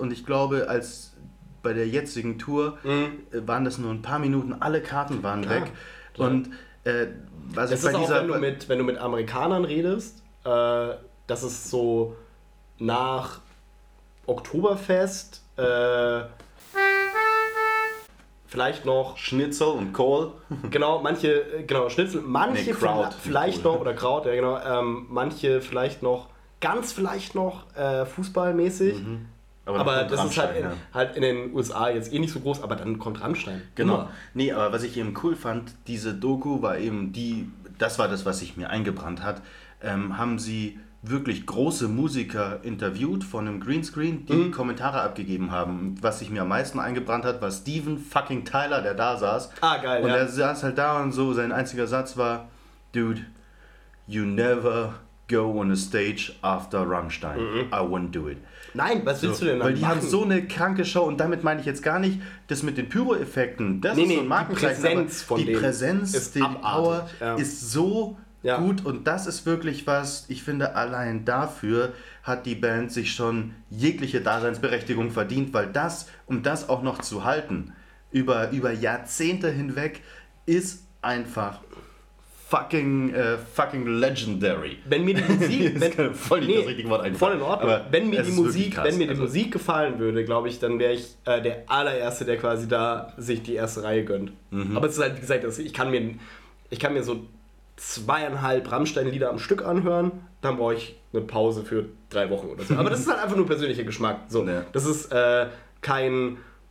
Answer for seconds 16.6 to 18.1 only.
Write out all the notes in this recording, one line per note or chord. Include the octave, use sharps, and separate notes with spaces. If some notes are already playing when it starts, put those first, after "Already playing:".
G4
A4
A4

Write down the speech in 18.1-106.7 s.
vielleicht noch, Schnitzel und Kohl. genau, manche, äh, genau, Schnitzel, manche Nee, Kraut. vielleicht, vielleicht noch, oder Kraut, ja genau, ähm, manche vielleicht noch, ganz vielleicht noch äh, fußballmäßig, Mhm. Aber, aber das ist halt in, ja. halt in, den USA jetzt eh nicht so groß, aber dann kommt Rammstein. Genau. Immer. Nee, aber was ich eben cool fand, diese Doku war eben die, das war das, was sich mir eingebrannt hat, ähm, haben sie wirklich große Musiker interviewt von einem Greenscreen, die mhm. Kommentare abgegeben haben. Was sich mir am meisten eingebrannt hat, war Steven fucking Tyler, der da saß. Ah, geil. Und ja. er saß halt da und so, sein einziger Satz war, Dude, you never go on a stage after Rammstein. Mhm. I won't do it. Nein, was willst so, du denn Weil die machen? haben so eine kranke Show und damit meine ich jetzt gar nicht das mit den Pyro-Effekten. Das nee, ist so ein Markenzeichen. Die Präsenz, von die Präsenz, ist die Power ja. ist so ja. gut und das ist wirklich was, ich finde, allein dafür hat die Band sich schon jegliche Daseinsberechtigung verdient, weil das, um das auch noch zu halten, über, über Jahrzehnte hinweg, ist einfach fucking, äh, fucking legendary. Wenn mir die Musik, wenn, voll nicht nee, das richtige Wort voll in Ordnung. Aber wenn mir die Musik, wenn mir die also, Musik gefallen würde, glaube ich, dann wäre ich äh, der allererste, der quasi da sich die erste Reihe gönnt. Mhm. Aber es ist halt wie gesagt, ich kann mir, ich kann mir so zweieinhalb Rammstein-Lieder am Stück anhören, dann brauche ich eine Pause für drei Wochen oder so. Aber das ist halt einfach nur persönlicher Geschmack. So, ja. das ist äh, kein